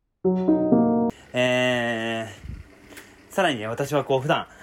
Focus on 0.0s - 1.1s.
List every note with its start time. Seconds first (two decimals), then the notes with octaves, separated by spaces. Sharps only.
0.24 F#3
0.48 D#4
0.72 A#3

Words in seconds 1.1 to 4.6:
えー、さらにね、私はこう普段、